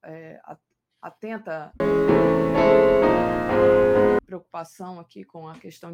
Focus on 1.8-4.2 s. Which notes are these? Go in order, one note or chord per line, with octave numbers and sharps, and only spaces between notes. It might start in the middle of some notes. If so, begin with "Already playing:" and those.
Already playing: E3 G#3 C#4
C3 E3 A3 C#4
G#3 C4 E4 A4 C#5
A#2 F3 A#3 D#4
G#2 F3 G#3 C4
F3 G#3 B3 D#4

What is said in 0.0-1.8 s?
é, atenta